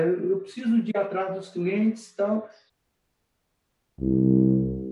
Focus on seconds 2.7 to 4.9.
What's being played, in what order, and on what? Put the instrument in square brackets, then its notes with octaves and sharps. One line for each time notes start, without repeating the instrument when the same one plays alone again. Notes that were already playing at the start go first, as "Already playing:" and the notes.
[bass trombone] C2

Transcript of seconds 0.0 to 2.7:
Eu, eu preciso de ir atrás dos clientes e tal.